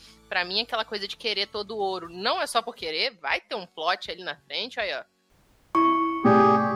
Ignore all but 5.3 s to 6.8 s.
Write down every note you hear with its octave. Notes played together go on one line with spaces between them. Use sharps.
E4 C#6
A2 C3 G3 G4 G#4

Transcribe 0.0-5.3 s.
Para mim, aquela coisa de querer todo o ouro não é só por querer, vai ter um plot ali na frente, aí ó.